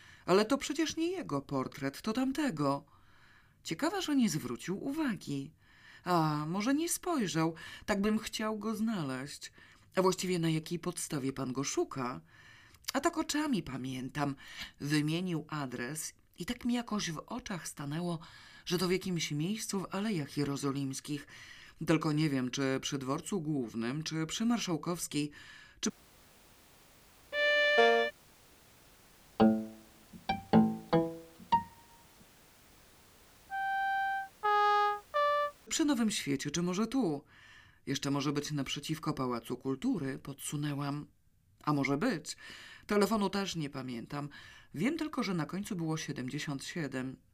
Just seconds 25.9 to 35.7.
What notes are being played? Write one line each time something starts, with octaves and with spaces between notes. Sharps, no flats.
D5
A#3
A2
G5
A1
E3
A#5
G5
G#4
D5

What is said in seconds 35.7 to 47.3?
przy Nowym Świecie, czy może tu. Jeszcze może być naprzeciwko Pałacu Kultury, podsunęłam. A może być. Telefonu też nie pamiętam. Wiem tylko, że na końcu było 77.